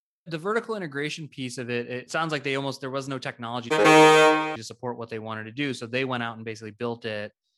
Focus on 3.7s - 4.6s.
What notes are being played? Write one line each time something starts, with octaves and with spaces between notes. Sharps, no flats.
D#3
G#2
D#3